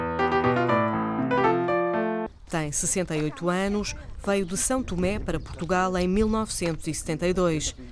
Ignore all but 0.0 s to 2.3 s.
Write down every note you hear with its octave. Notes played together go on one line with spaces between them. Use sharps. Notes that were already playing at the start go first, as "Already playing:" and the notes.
Already playing: E2
B3 G4
G4
B2 G4
F4
A2 D5
A1
C3
B4
G4
F3 A4
F3 D5
A3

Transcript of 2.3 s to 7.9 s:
Tem 68 anos, veio de São Tomé para Portugal em 1972.